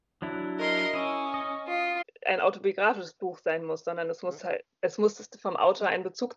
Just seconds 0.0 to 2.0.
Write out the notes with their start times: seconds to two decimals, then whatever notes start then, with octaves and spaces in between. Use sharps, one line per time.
0.22 F#3 D4 E4
0.59 A#4 D#5 C6
0.93 C#4 E4 D#5
1.34 D#5
1.67 F4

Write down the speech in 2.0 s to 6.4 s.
ein autobiografisches Buch sein muss, sondern es muss halt, es muss vom Autor einen Bezug